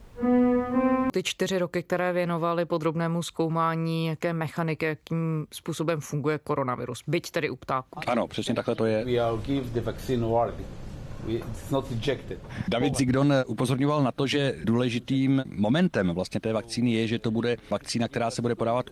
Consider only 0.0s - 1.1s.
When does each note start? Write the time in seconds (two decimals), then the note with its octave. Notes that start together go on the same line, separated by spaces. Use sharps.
0.20 B3
0.72 C4